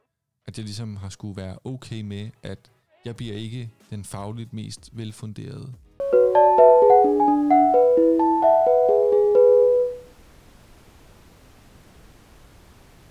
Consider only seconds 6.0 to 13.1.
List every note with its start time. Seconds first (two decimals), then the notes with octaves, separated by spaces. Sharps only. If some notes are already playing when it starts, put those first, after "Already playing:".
Already playing: C#5
6.13 F#4 B4
6.35 D5 A5
6.58 B4 E5
6.82 G#4
6.90 F#5
7.04 D4
7.20 G#5
7.28 D4
7.51 E5 F#5
7.74 B4
7.97 E4
8.19 A5
8.42 E5 F#5
8.67 B4
8.89 G#4
9.12 G#4
9.35 B4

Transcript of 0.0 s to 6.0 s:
At jeg ligesom har skulle være okay med, at jeg bliver ikke den fagligt mest velfunderede